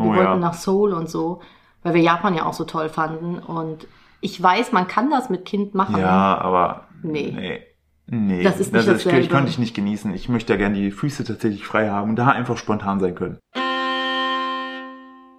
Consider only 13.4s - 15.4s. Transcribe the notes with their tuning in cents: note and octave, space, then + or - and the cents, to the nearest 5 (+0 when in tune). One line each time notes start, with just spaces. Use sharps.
C4 +0 F4 +0